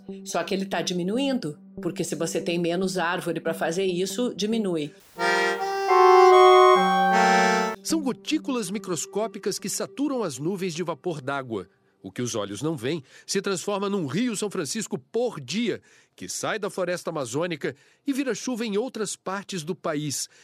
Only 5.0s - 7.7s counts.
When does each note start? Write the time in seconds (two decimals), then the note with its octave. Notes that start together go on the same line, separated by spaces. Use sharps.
5.18 F3 G3 A#4
5.60 G4
5.89 F#4 A4 C6
6.32 D#5 C#6
6.76 F#3 G5
7.12 A3 A#3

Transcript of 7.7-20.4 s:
São gotículas microscópicas que saturam as nuvens de vapor d'água. O que os olhos não veem se transforma num Rio São Francisco por dia, que sai da floresta amazônica e vira chuva em outras partes do país,